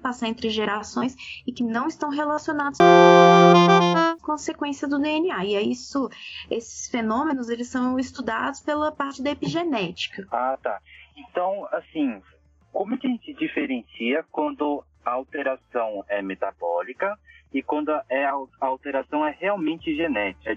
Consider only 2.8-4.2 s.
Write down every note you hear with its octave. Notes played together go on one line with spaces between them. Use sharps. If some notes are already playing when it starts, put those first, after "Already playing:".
Already playing: F3 G4
F4
G4
F4
E4